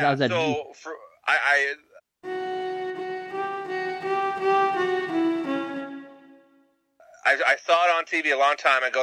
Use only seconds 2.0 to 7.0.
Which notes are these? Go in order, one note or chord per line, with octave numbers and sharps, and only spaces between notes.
F#4
F#4
G4
F#4
G4
G4
F#4
E4
C#4